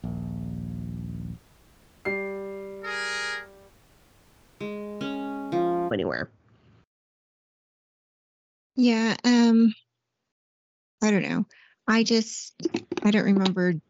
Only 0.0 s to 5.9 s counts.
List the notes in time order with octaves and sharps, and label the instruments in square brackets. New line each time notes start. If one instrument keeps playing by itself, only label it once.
[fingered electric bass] D#1 A#1
[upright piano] G3 C7
[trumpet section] G#4 A#4
[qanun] G#3
C#4
F3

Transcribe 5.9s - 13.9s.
anywhere. Yeah, um I don't know. I just I don't remember